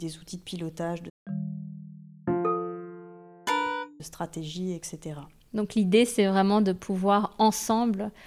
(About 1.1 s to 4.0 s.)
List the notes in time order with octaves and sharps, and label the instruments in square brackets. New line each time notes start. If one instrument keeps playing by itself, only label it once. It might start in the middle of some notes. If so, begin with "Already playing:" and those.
[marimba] D#3 G3
[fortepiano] F3
[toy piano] A4
[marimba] D4 A5 A6 [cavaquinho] A#4 B4